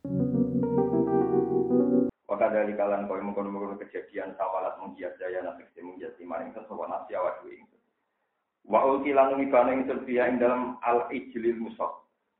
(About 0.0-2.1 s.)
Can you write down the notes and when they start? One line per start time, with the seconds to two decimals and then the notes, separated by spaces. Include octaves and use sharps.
0.05 E2 C#3 F#3 C#4
0.20 B3
0.34 A#3
0.63 A#4
0.78 G4
0.93 E4
1.07 G4
1.21 F#4
1.71 B3
1.80 C#4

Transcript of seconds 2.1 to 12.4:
Waka dari kalian kau mengkono mengkono kejadian sawalat menghias daya nanti ke sini menghias lima ingsun sapa nasi awak dua ingsun. Wa ulki lan numi kana ingsun fiya ing dalam al ijlil musol.